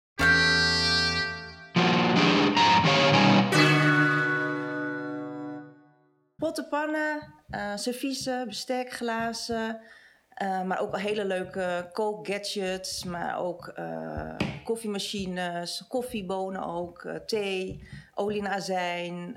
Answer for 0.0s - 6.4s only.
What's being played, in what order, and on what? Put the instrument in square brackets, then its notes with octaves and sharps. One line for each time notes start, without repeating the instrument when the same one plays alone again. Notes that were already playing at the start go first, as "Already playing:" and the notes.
[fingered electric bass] E2 C#4 [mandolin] A3 F5 G5 [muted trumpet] G4
[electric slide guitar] F3 A#3 F#4
G#3 D4 G4 G#4
F2 G#2 A#5
D3 D#3 G4 C#5 F5
B2 G3 C#4 D#4 B4
[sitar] B2 D3 F#4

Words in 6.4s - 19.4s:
potten, pannen, serviezen, bestek, glazen... Uh, maar ook hele leuke kookgadgets, maar ook uh, koffiemachines, koffiebonen ook, uh, thee, olie en azijn,